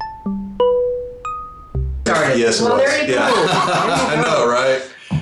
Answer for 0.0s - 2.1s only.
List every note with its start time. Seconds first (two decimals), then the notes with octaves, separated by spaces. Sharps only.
0.01 A5
0.26 G3
0.60 B4
1.25 D#6
1.75 C2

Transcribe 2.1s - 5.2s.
Started. Yes, it well, was. there you yeah. go. I know, right?